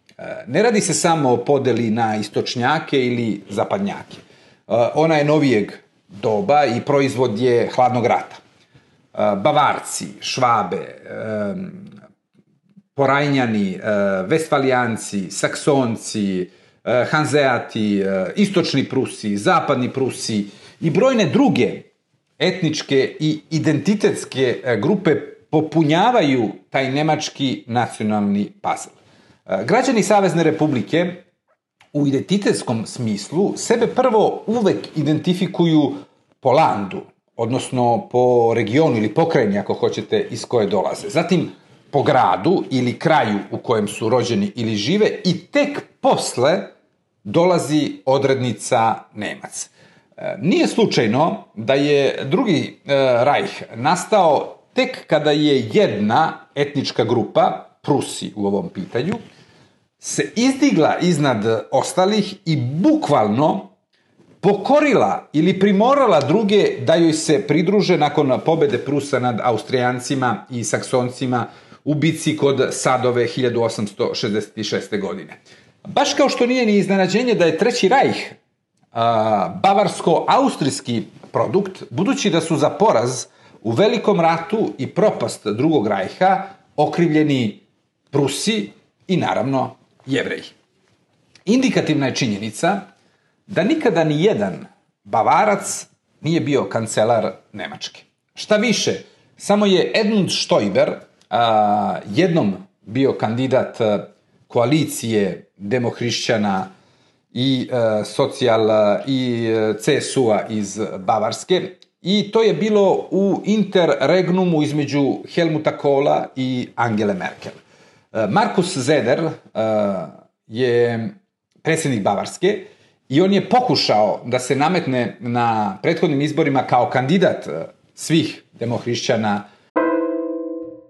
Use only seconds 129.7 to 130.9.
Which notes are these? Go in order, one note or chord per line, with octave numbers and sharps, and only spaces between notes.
D#4 E4 B4 C5